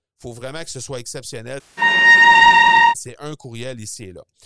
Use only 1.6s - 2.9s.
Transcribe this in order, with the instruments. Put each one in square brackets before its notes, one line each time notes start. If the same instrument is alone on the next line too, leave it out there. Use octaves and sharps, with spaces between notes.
[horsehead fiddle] A#5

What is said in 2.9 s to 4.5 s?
C'est un courriel ici et là.